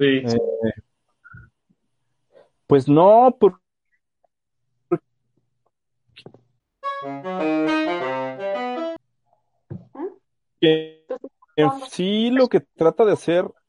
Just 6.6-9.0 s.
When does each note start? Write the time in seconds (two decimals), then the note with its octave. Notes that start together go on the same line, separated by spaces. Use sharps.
6.83 C#5
7.02 C#3
7.23 F#3
7.39 D#3
7.66 D#4
7.86 F3
7.99 C3
8.38 G3
8.54 B3
8.75 E4